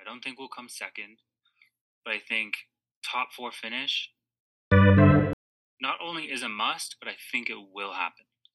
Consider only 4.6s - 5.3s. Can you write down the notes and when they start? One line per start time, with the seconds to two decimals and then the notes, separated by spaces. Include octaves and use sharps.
4.71 G2 B4 D5
4.97 D3 C5 E5